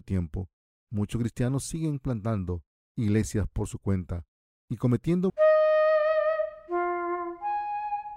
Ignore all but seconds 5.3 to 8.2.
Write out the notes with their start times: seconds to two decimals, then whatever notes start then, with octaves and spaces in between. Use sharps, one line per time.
5.38 D#5
6.69 F4
7.42 G#5